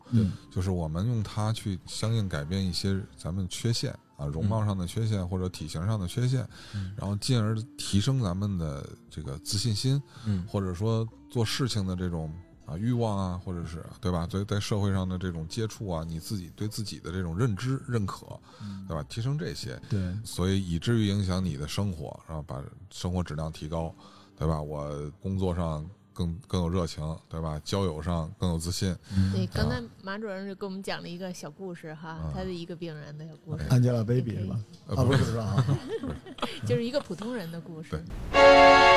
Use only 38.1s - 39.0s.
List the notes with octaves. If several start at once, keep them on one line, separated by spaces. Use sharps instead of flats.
C#4 F#4 A4 C#5 F5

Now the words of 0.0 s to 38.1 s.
嗯，就是我们用它去相应改变一些咱们缺陷啊，容貌上的缺陷或者体型上的缺陷，然后进而提升咱们的这个自信心，嗯。或者说做事情的这种啊欲望啊，或者是对吧？在在社会上的这种接触啊，你自己对自己的这种认知、认可，对吧？提升这些，对，所以以至于影响你的生活，然后把生活质量提高，对吧？我工作上更更有热情，对吧？交友上更有自信，对，刚才马主任就给我们讲了一个小故事哈啊，他的一个病人的小故事，Angelababy 是吧？呃啊，不是不是啊，就是一个普通人的故对事。